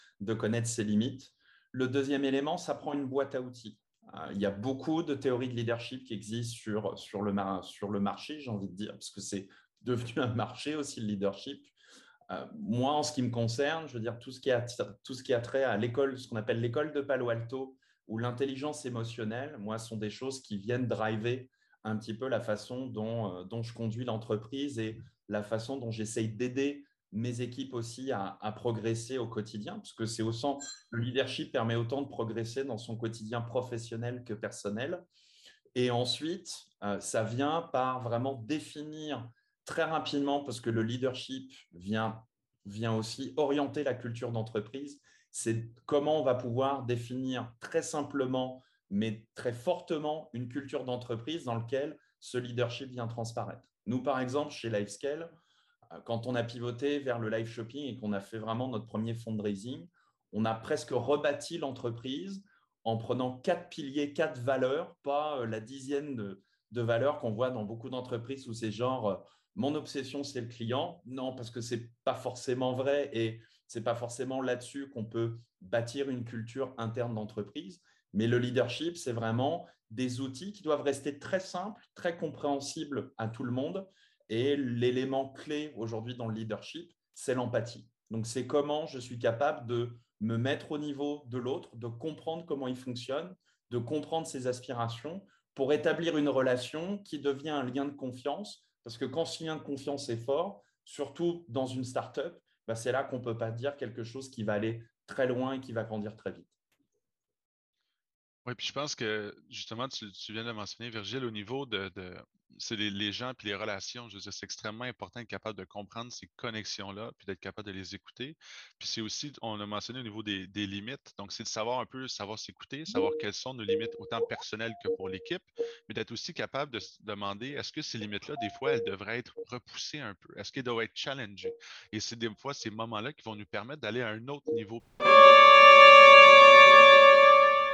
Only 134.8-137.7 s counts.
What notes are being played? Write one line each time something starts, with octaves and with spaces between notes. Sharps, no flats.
C#5 D5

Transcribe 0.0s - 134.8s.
de connaître ses limites. Le deuxième élément, ça prend une boîte à outils. Euh, il y a beaucoup de théories de leadership qui existent sur, le, sur le marché, j'ai envie de dire, parce que c'est devenu un marché aussi, le leadership. Euh, moi, en ce qui me concerne, je veux dire, tout ce qui a, tout ce qui trait à l'école, ce qu'on appelle l'école de Palo Alto, ou l'intelligence émotionnelle, moi, sont des choses qui viennent driver un petit peu la façon dont, euh, je conduis l'entreprise et la façon dont j'essaye d'aider mes équipes aussi à, progresser au quotidien, parce que c'est au sens, le leadership permet autant de progresser dans son quotidien professionnel que personnel. Et ensuite, euh, ça vient par vraiment définir très rapidement, parce que le leadership vient, vient aussi orienter la culture d'entreprise, c'est comment on va pouvoir définir très simplement, mais très fortement, une culture d'entreprise dans laquelle ce leadership vient transparaître. Nous, par exemple, chez Livescale, euh, quand on a pivoté vers le live shopping et qu'on a fait vraiment notre premier fundraising, on a presque rebâti l'entreprise en prenant quatre piliers, quatre valeurs, pas euh, la dizaine de, de valeurs qu'on voit dans beaucoup d'entreprises où c'est genre euh, mon obsession, c'est le client. Non, parce que ce n'est pas forcément vrai et ce n'est pas forcément là-dessus qu'on peut bâtir une culture interne d'entreprise. Mais le leadership, c'est vraiment des outils qui doivent rester très simples, très compréhensibles à tout le monde Et l'élément clé aujourd'hui dans le leadership, c'est l'empathie. Donc, c'est comment je suis capable de me mettre au niveau de l'autre, de comprendre comment il fonctionne, de comprendre ses aspirations pour établir une relation qui devient un lien de confiance. Parce que quand ce lien de confiance est fort, surtout dans une startup, bah c'est là qu'on ne peut pas dire quelque chose qui va aller très loin et qui va grandir très vite. Oui, puis je pense que justement, tu, viens de mentionner, Virgile, au niveau de, c'est les, gens puis les relations. Je veux dire, c'est extrêmement important d'être capable de comprendre ces connexions-là, puis d'être capable de les écouter. Puis c'est aussi, on a mentionné au niveau des, limites. Donc, c'est de savoir un peu, savoir s'écouter, savoir quelles sont nos limites, autant personnelles que pour l'équipe, mais d'être aussi capable de se demander est-ce que ces limites-là, des fois, elles devraient être repoussées un peu? Est-ce qu'elles doivent être challengées? Et c'est des fois ces moments-là qui vont nous permettre d'aller à un autre niveau